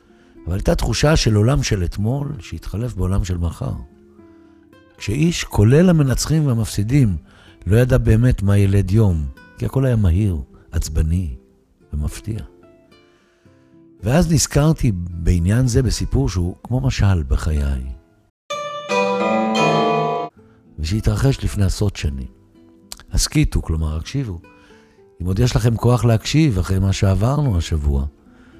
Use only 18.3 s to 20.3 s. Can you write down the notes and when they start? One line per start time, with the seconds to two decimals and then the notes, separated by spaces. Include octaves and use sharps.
18.50 D5
18.89 G3 G4 B4
19.20 A2
19.55 D#2 E3 A4 B4 C6